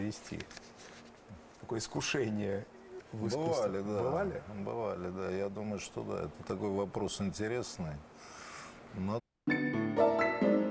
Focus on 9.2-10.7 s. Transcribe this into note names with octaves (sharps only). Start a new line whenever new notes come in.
D3 B3 A6 C#7
A2
A#4 D5 E5 A5
E6 B6
G#3 C4 D#4 D5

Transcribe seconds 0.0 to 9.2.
вести? Такое искушение в искусстве. Бывали, да. Бывали? Бывали, да. Я думаю, что да, это такой вопрос интересный. Ну